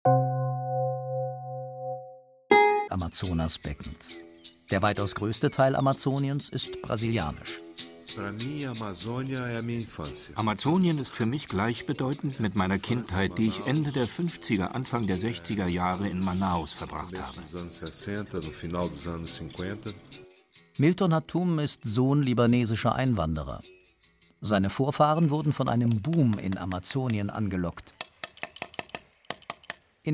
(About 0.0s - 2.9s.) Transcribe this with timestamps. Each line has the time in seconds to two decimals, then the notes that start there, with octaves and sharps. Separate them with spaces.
0.05 C3 C5 F#5
2.51 G#4 A#5